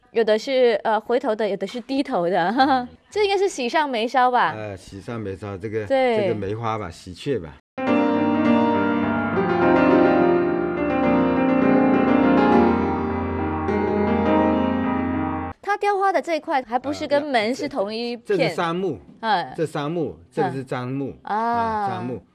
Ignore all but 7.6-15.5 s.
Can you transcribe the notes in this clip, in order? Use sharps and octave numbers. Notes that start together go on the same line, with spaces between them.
C4
G2 A#3 D4
D#3
D#4
D#3 A#3 D4
G2
D2
F3 G4
F4
D2 C4 D#4
D4 F4
D2 D#4 G4
D4 F4
F3
D#2
D#2 D4
C4
F3 A#3 D4
D#2 C4
D4
D3 G#3 C4
D#2 G#3 C4
A#3 D4
F3 D4 F4
F4 G#4
F2 G3 A#3
D#3
F2
D#3
D#3 G#3
G#3
F2
G3 A#3
F2 C4 D#4
F2
F2
D#3